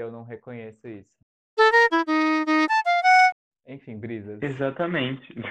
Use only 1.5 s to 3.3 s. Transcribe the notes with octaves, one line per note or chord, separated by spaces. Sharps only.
A4
A#4
E4
D#4
D#4
A5
F5
F#5